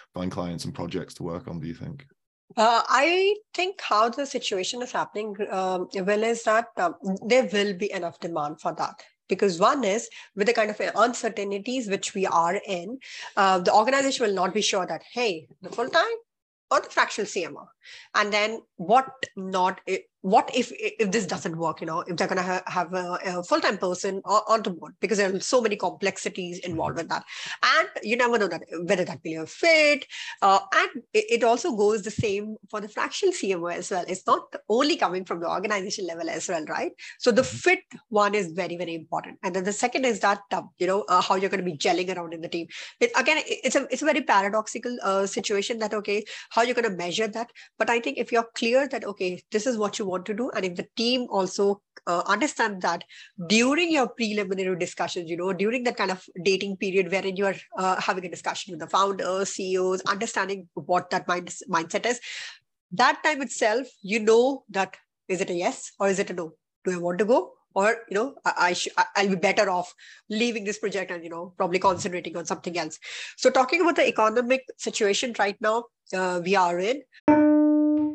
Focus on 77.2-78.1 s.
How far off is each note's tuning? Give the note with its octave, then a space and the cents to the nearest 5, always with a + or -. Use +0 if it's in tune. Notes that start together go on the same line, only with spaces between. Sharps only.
D4 +40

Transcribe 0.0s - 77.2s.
find clients and projects to work on? Do you think? Uh, I think how the situation is happening, um, well, is that um, there will be enough demand for that because one is with the kind of uncertainties which we are in uh, the organization will not be sure that hey the full time or the fractional cmo and then what not what if if this doesn't work you know if they're going to ha- have a, a, full-time person on the board because there are so many complexities involved with that. And you never know that whether that will be a fit uh, and it, also goes the same for the fractional cmo as well. It's not only coming from the organization level as well right? So the mm-hmm. fit one is very very important. And then the second is that uh, you know uh, how you're going to be gelling around in the team. It, again it's a it's a very paradoxical uh, situation that okay how you're going to measure that. But i think if you're clear that okay this is what you want to do and if the team also uh, understand that during your preliminary discussions you know during that kind of dating period wherein you are uh, having a discussion with the founders ceos understanding what that mind, mindset is that time itself, you know that is it a yes or is it a no? Do I want to go? Or you know, I, I sh- I'll be better off leaving this project and you know probably concentrating on something else. So talking about the economic situation right now, uh, we are in,